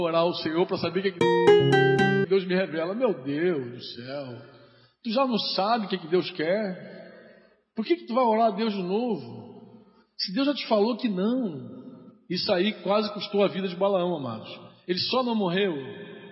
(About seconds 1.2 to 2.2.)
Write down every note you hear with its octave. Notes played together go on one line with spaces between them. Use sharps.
F3 A#4
G#4
C#3
G4
G3 G4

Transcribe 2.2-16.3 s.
Deus me revela. Meu Deus do céu, tu já não sabe o que, que Deus quer? Por que, que tu vai orar a Deus de novo? Se Deus já te falou que não, isso aí quase custou a vida de Balaão, amados. Ele só não morreu.